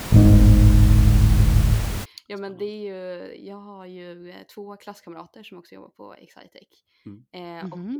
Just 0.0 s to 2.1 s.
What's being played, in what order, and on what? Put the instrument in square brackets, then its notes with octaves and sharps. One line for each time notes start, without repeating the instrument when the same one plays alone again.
[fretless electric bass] D1 G1 G#2